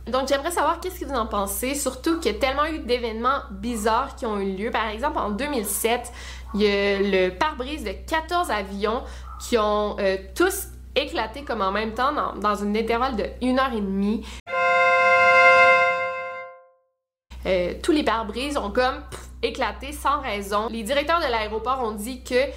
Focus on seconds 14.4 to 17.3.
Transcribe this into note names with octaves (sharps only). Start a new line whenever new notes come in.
C5 F5